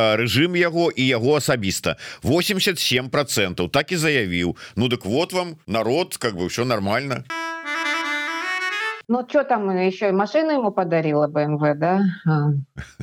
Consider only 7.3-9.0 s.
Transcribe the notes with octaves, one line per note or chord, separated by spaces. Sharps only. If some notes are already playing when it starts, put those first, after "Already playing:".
Already playing: E4
D4
E4
D4
E4
D4
E4
F#4
F#4
G#4
A4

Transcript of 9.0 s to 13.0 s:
Ну что там еще и машину ему подарила БМВ, да?